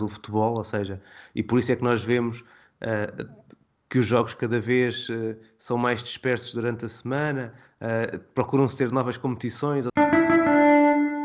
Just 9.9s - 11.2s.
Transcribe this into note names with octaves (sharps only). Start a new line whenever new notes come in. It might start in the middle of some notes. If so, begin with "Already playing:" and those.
D4
E4
E4
D4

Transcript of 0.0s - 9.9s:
do futebol, ou seja, e por isso é que nós vemos uh, que os jogos cada vez uh, são mais dispersos durante a semana, uh, procuram-se ter novas competições, ou